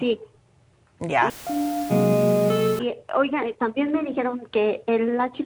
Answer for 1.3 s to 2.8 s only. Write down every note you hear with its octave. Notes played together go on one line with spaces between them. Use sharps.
D4 F5
C3 F#3 G#3 A#3
A4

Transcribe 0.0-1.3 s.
Sí. Ya.